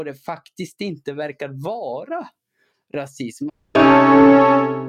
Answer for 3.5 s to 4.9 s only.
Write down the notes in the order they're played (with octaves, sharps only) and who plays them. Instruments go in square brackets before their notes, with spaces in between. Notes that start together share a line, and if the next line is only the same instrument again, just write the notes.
[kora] C3 D#4 [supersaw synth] C#4 A4 C#5